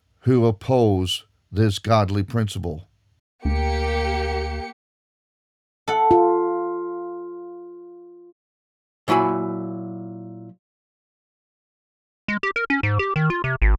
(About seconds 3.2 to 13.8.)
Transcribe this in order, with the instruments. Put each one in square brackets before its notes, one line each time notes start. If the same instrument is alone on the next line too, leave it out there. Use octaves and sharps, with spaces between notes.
[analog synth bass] D2 [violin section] A#3 G4 C#7
[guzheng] A4 F#5
[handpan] F4
[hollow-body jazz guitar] A#2 F#3 E4 G#5 B5
[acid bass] G#3
G4
A#4
C#4
G#2
G4
D#3
F4
C3
G#1